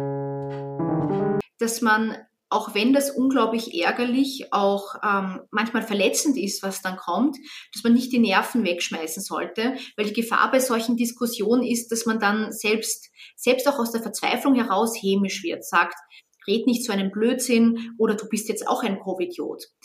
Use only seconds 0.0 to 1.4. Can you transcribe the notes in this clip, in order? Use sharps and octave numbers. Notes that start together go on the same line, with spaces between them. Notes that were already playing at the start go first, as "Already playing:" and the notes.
Already playing: C#3
E3
D#3
D3
G3
G#3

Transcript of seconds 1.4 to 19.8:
dass man auch wenn das unglaublich ärgerlich, auch ähm, manchmal verletzend ist, was dann kommt, dass man nicht die Nerven wegschmeißen sollte, weil die Gefahr bei solchen Diskussionen ist, dass man dann selbst, selbst auch aus der Verzweiflung heraus hämisch wird, sagt, red nicht so einen Blödsinn oder du bist jetzt auch ein Covidiot.